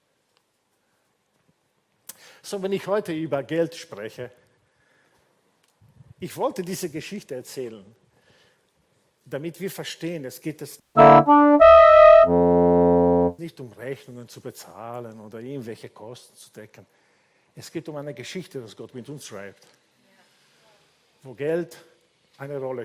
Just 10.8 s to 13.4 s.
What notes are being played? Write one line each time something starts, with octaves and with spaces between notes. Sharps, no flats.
D3 A#3 E4 E6
D4
D#5 E5
F2